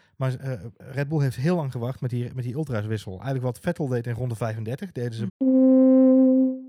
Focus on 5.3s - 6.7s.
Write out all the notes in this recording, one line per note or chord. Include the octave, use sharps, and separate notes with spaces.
C4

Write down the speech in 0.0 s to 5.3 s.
Maar uh, Red Bull heeft heel lang gewacht met die, met die ultras wissel. Eigenlijk wat Vettel deed in ronde 35, deden ze Mhm.